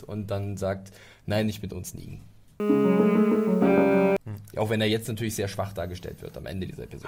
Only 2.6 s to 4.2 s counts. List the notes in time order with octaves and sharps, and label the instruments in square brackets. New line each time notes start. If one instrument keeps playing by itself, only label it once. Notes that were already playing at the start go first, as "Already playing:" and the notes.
Already playing: [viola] G#3
[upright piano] C#3
F#3
A3
A3
A3
F#3
[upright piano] C#2 [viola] G3
[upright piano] C#2
F#3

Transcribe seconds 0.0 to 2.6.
und dann sagt, nein, nicht mit uns Negan.